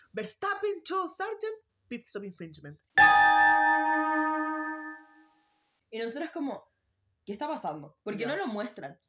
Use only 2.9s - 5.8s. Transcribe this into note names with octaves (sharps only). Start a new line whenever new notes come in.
D#4 G5 G#5 D#6 A6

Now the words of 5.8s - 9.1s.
Y nosotros como, ¿qué está pasando? Porque Ya. no lo muestran.